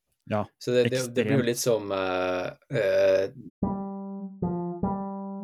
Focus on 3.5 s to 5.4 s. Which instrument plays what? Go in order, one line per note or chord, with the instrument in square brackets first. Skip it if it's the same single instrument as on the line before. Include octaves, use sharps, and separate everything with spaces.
[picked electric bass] G3
F3
G3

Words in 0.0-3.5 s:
Ja, så det, det, det, blir jo litt som uh, uh,